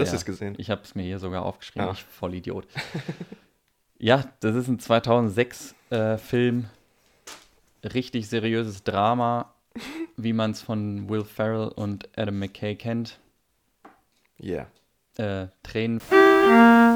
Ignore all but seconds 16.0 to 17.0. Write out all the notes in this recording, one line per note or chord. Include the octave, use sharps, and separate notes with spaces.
E4 G4
A#3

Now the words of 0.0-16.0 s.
das der. jetzt gesehen? Ich habe es mir hier sogar aufgeschrieben. Ah. Ich voll Idiot. ja, das ist ein 2006 äh, Film. Richtig seriöses Drama, wie man es von Will Ferrell und Adam McKay kennt. Ja. Yeah. Äh, Tränen